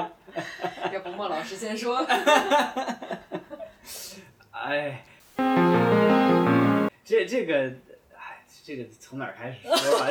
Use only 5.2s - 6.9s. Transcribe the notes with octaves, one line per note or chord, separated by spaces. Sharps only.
C4 G#4
F3
A#2 A#4
G#3
C4 G#4
F3
A#2 C#4
G#3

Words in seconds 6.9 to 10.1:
这这个，哎，这个从哪儿开始说吧？